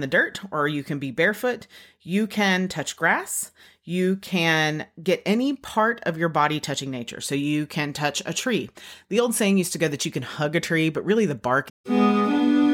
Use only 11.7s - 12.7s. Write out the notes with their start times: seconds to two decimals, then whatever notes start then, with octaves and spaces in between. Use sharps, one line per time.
11.88 G#3 B3
12.30 B3 D4